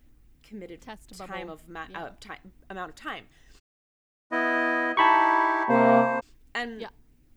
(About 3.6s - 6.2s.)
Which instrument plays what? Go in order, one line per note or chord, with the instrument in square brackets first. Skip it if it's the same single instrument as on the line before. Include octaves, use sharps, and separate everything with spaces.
[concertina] B3 E4 D#5
[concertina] D#4 E4 G4 [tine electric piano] A5 B5 C#6
[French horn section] C3 A#3 [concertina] C5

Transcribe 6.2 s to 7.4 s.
And Yeah.